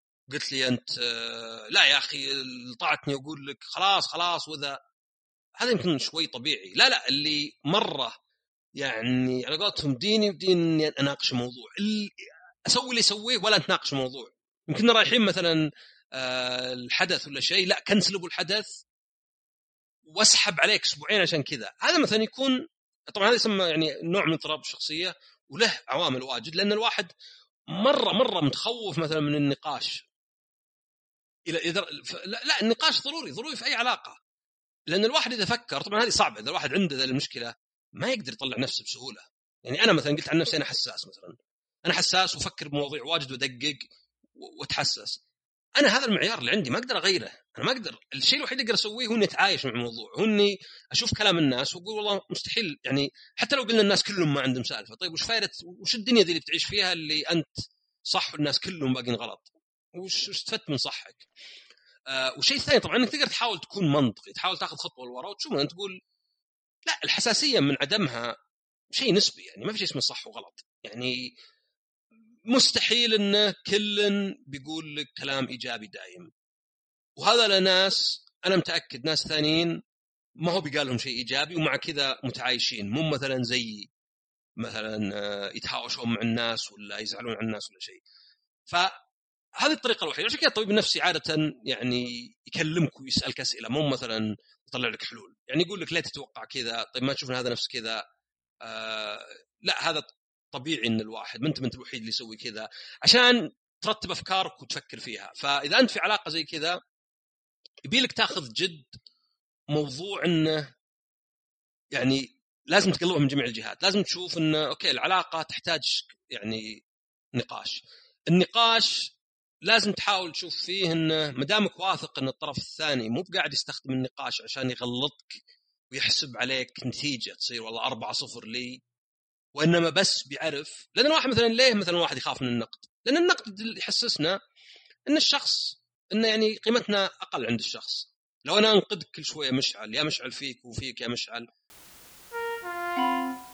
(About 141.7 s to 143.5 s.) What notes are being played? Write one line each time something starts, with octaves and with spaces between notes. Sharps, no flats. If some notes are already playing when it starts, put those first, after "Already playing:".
A#4
F4
C4 F#5 B5